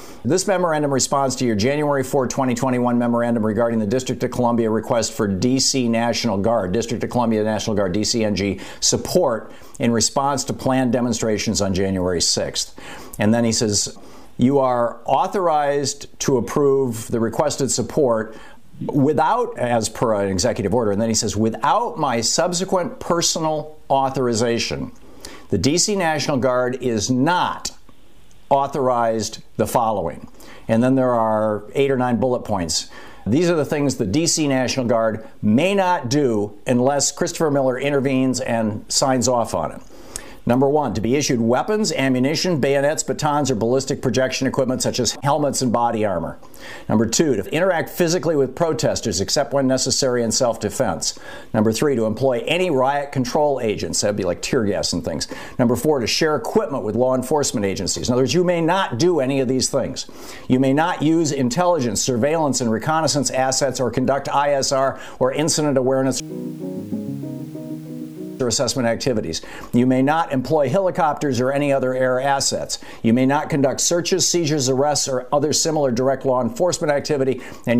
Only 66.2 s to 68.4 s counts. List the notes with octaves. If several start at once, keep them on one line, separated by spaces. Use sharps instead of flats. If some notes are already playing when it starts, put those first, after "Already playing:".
Already playing: D#3
F#3 B3
D#3
F#3 C#4
G#2
G#3 C#4
C#3
B3 D#4
D#3
B3 D#4
D#3
B3 D#4
D#3
F#3 D#4